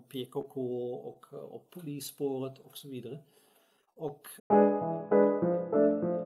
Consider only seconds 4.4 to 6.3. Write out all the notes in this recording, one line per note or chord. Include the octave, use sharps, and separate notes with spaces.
G#3 D4 G#4 B4
E3
G#3 D4 G#4 B4
F3
A3 D4 A4
F3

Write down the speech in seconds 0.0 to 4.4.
PKK och, och polisspåret och så vidare. Och